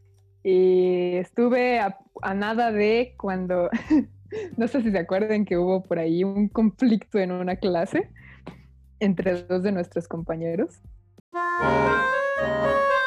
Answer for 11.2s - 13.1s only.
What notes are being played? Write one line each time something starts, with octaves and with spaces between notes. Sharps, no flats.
F4
D#2 C#3 G#3 A#4
C5
C#5
D#2 C#3 G#3 D#5
C#5
C5